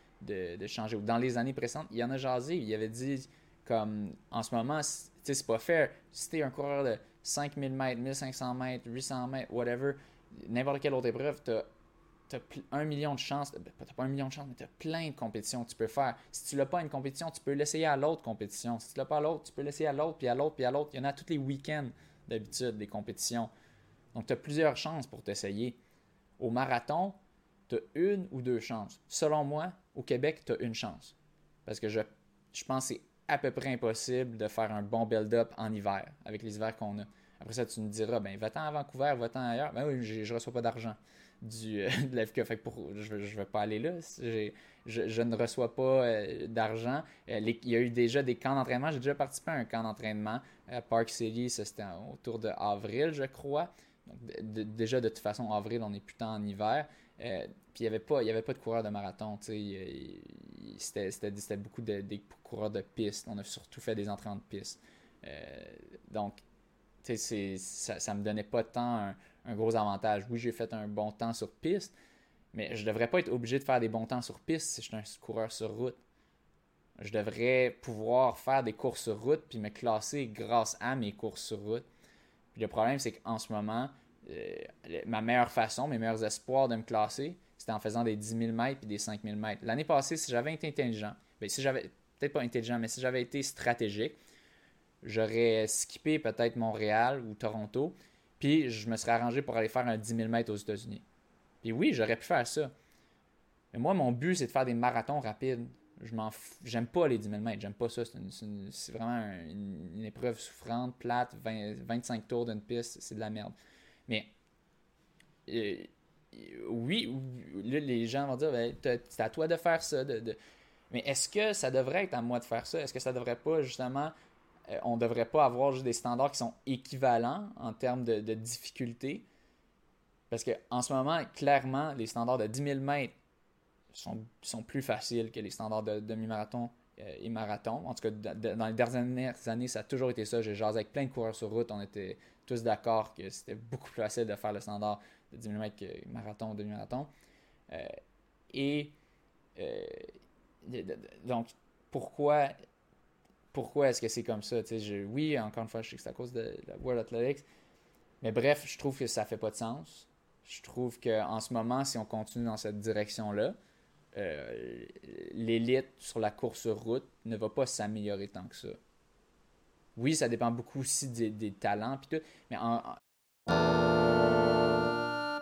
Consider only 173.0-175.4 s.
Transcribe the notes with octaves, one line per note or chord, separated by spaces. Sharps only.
E2 A#2 A3 D4 F6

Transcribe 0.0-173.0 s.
de, de, changer. Dans les années précédentes, il y en a jasé. Il avait dit, comme en ce moment, c'est pas fair. Si t'es un coureur de 5000 mètres, 1500 mètres, 800 mètres, whatever, n'importe quelle autre épreuve, t'as as un million de chances, ben, t'as pas un million de chances, mais t'as plein de compétitions que tu peux faire. Si tu l'as pas à une compétition, tu peux l'essayer à l'autre compétition. Si tu l'as pas à l'autre, tu peux l'essayer à l'autre, puis à l'autre, puis à l'autre. Il y en a tous les week-ends d'habitude des compétitions. Donc tu as plusieurs chances pour t'essayer. Au marathon, tu as une ou deux chances. Selon moi, au Québec, tu as une chance. Parce que je, je pense que c'est à peu près impossible de faire un bon build-up en hiver, avec les hivers qu'on a. Après ça, tu me diras, ben, va-t'en à Vancouver, va-t'en ailleurs. Ben oui, je ne reçois pas d'argent du, de la Fait pour, je ne vais pas aller là. Je, je, ne reçois pas euh, d'argent. Euh, il y a eu déjà des camps d'entraînement. J'ai déjà participé à un camp d'entraînement à Park City. C'était autour de avril, je crois. Déjà, de toute façon, avril, on est plus en hiver. Euh, puis il n'y avait, pas, avait pas de coureurs de marathon. C'était beaucoup de, des coureurs de piste. On a surtout fait des entraînements de piste. donc, ça, ça me donnait pas tant un, un gros avantage. Oui, j'ai fait un bon temps sur piste, mais je devrais pas être obligé de faire des bons temps sur piste si je suis un coureur sur route. Je devrais pouvoir faire des courses sur route puis me classer grâce à mes courses sur route. Puis le problème, c'est qu'en ce moment, euh, ma meilleure façon, mes meilleurs espoirs de me classer, c'était en faisant des 10 000 mètres puis des 5 000 mètres. L'année passée, si j'avais été intelligent, ben, si j'avais, peut-être pas intelligent, mais si j'avais été stratégique, j'aurais skippé peut-être Montréal ou Toronto, puis je me serais arrangé pour aller faire un 10 000 mètres aux États-Unis. Puis oui, j'aurais pu faire ça. Mais moi, mon but, c'est de faire des marathons rapides. Je m'en J'aime pas les 10 000 mètres. J'aime pas ça. C'est vraiment une, épreuve souffrante, plate, 25 tours d'une piste. C'est de la merde. Mais euh, oui, les gens vont dire ben, c'est à toi de faire ça. Mais est-ce que ça devrait être à moi de faire ça? Est-ce que ça devrait pas justement on ne devrait pas avoir juste des standards qui sont équivalents en termes de, difficulté. Parce qu'en ce moment, clairement, les standards de 10 000 mètres sont, plus faciles que les standards de demi-marathon euh, et marathon. En tout cas, dans les dernières années, ça a toujours été ça. J'ai jasé avec plein de coureurs sur route. On était tous d'accord que c'était beaucoup plus facile de faire le standard de 10 000 mètres que marathon ou demi-marathon. Euh, et donc, pourquoi pourquoi est-ce que c'est comme ça. Oui, encore une fois, je sais que c'est à cause de la World Athletics. Mais bref, je trouve que ça fait pas de sens. Je trouve qu'en ce moment, si on continue dans cette direction-là, euh, l'élite sur la course route ne va pas s'améliorer tant que ça. Oui, ça dépend beaucoup aussi des, talents puis tout, mais